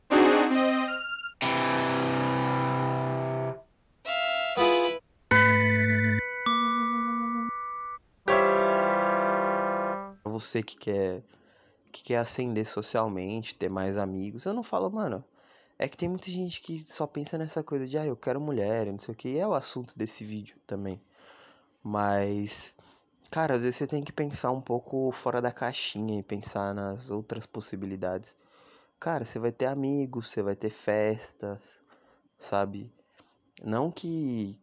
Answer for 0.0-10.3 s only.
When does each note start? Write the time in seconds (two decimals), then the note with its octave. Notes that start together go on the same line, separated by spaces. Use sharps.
0.10 C4 D4 D#4 F#4 G#4
0.50 C4 D#5
0.88 F6
1.42 C3 E3
4.05 E5 F5
4.57 B3 E4 F4 G#4 B4
5.31 G#2 A3 B4 A6 B6 C#7
6.46 A#3 D6
8.28 E3 G3 F4 G4 C5 C#5 E5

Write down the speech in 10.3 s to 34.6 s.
você que quer que quer ascender socialmente, ter mais amigos. Eu não falo, mano, é que tem muita gente que só pensa nessa coisa de, ah, eu quero mulher, não sei o que, e é o assunto desse vídeo também. Mas, cara, às vezes você tem que pensar um pouco fora da caixinha e pensar nas outras possibilidades. Cara, você vai ter amigos, você vai ter festas, sabe? Não que,